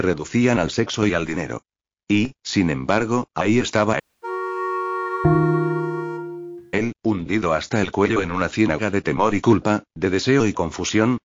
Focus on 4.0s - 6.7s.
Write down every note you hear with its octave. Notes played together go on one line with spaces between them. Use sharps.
F#4 A#4
D#3 F4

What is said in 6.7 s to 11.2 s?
él, hundido hasta el cuello en una ciénaga de temor y culpa, de deseo y confusión,